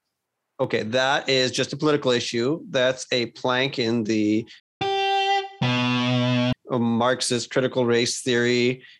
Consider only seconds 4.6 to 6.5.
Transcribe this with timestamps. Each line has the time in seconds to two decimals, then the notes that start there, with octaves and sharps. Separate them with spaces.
4.81 G4
5.62 B2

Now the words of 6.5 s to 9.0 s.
Marxist critical race theory